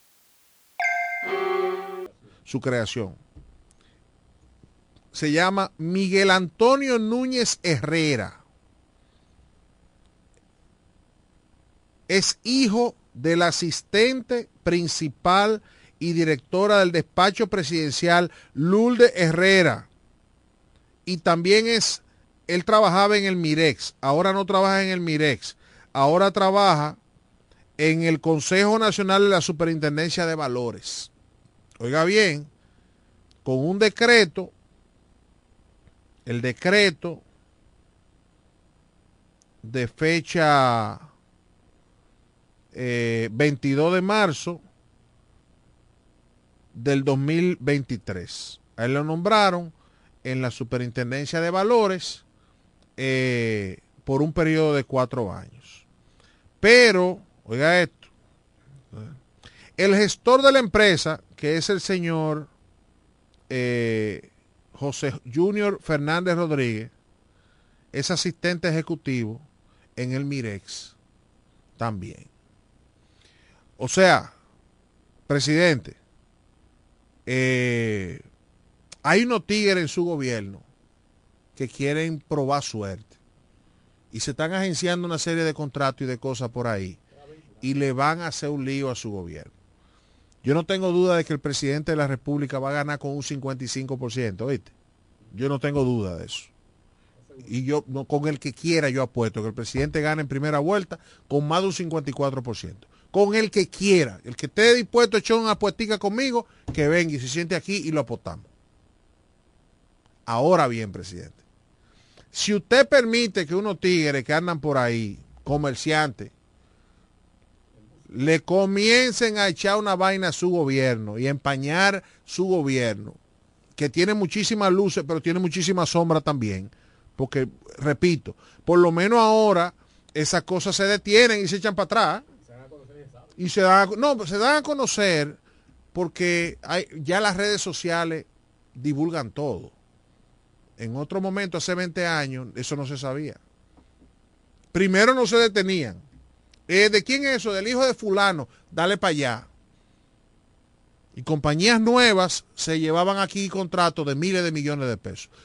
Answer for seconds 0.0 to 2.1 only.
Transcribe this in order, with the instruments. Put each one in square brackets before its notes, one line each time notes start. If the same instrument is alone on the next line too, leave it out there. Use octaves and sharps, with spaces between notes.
[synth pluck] F5 G6 C7
[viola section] F#3 F#4 G4